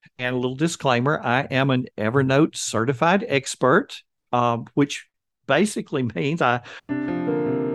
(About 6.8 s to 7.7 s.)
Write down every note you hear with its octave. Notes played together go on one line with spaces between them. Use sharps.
C3 D4
F3
D3 A#3
C3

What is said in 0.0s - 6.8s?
and a little disclaimer I am an Evernote certified expert, um, which basically means I